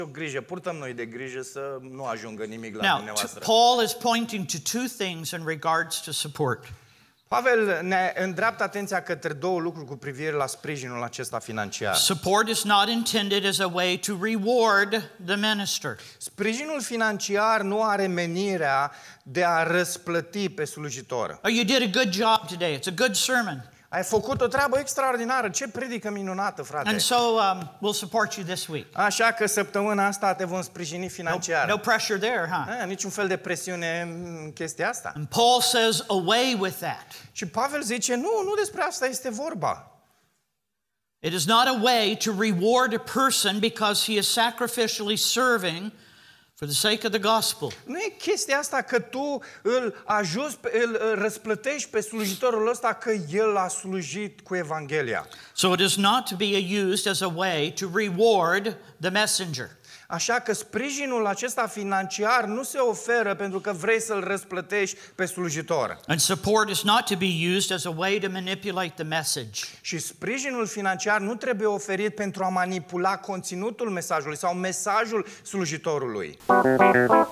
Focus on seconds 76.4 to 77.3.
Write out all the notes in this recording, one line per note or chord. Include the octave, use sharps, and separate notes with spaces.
G3 B3 F#4
C3
G3 B3 F#4
B2
A3 C4 E4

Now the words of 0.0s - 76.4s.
grijă, purtăm noi de grijă să nu ajungă nimic la Now, t- dumneavoastră. Paul is pointing to two things in regards to support. Pavel ne îndreaptă atenția către două lucruri cu privire la sprijinul acesta financiar. Support is not intended as a way to reward the minister. Sprijinul financiar nu are menirea de a răsplăti pe slujitor. Oh, you did a good job today. It's a good sermon. Ai făcut o treabă extraordinară, ce predică minunată, frate! And so um, we'll support you this week. Așa că săptămâna asta te vom sprijini No, financiar. no pressure there, huh? A, niciun fel de presiune în chestia asta. And Paul says, away with that. Și Pavel zice, nu, nu despre asta este vorba. It is not a way to reward a person because he is sacrificially serving for the sake of the gospel. Nu e chestia asta că tu îl ajuți, îl răsplătești pe slujitorul ăsta că el a slujit cu Evanghelia. So it is not to be used as a way to reward the messenger. Așa că sprijinul acesta financiar nu se oferă pentru că vrei să-l răsplătești pe slujitor. And support is not to be used as a way to manipulate the message. Și sprijinul financiar nu trebuie oferit pentru a manipula conținutul mesajului sau mesajul slujitorului.